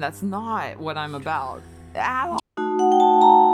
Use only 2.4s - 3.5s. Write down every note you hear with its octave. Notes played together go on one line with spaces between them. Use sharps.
A3 D#4 F#4
F#5
G5
A5
A#5